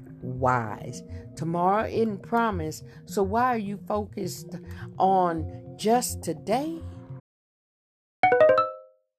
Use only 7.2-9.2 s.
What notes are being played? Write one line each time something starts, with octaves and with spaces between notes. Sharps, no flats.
F#5
B4
D#5
C5
E6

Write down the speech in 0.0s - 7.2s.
wise. Tomorrow isn't promised, so why are you focused on just today